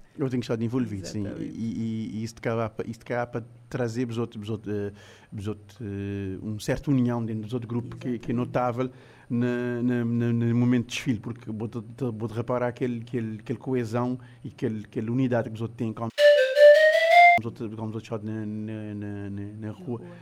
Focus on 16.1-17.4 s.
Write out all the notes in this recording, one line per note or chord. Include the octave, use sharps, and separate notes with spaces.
D5
C5
D5
D#5
E5
F5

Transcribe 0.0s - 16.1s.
Eu tenho que estar envolvido, sim. E, e, e isto isto acaba para trazer outro, outro, outro, uh, um certo união dentro dos outros grupos que, que, é notável no momento de desfile, porque vou, vou reparar aquele, aquele, aquele coesão e aquele, aquele unidade que os outros têm, como